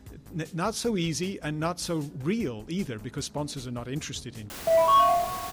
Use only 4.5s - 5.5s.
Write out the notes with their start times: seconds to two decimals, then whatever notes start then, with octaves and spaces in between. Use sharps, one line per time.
4.67 E5
4.77 B5
4.88 C#6
4.98 F5
5.09 F#5